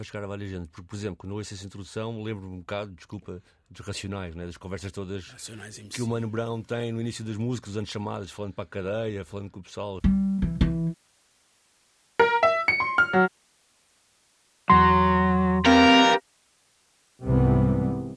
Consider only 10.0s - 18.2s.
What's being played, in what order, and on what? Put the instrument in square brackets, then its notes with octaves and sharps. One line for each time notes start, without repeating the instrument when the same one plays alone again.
[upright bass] G3
E3
E3
[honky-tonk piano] A#4
E5
C#7
C6
F6
F#3
[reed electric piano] E2 C6 [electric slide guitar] F#3
[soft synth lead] C4 [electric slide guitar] G4 B4 F5 [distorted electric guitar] A#4
[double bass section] C2 G#2 C3 E3 G3 B3